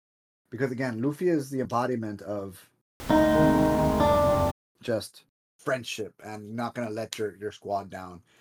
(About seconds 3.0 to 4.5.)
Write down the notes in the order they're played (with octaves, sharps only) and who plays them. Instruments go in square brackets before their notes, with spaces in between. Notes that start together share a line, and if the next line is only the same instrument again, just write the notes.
[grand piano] D2 [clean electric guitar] D#4
[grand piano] C3 D#3 G#3
D2
C3 D#3 G#3
[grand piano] F#1 [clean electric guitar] D4
[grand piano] F2 C3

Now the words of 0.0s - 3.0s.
because again, Luffy is the embodiment of